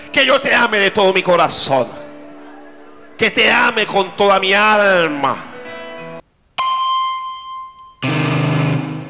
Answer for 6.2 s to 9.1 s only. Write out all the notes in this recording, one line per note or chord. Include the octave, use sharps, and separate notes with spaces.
C6
C3 D#3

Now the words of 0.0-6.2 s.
Que yo te ame de todo mi corazón. Que te ame con toda mi alma.